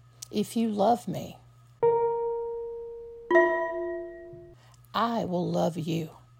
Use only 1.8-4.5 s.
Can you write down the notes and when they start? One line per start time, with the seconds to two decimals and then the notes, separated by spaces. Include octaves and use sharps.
1.83 A#4
3.31 F4 E5